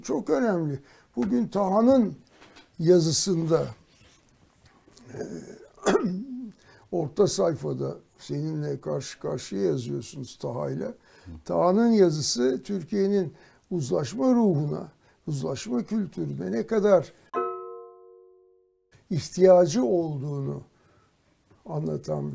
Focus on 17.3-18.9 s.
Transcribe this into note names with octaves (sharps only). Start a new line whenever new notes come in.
F#4 A#4 F5 C6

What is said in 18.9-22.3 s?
ihtiyacı olduğunu anlatan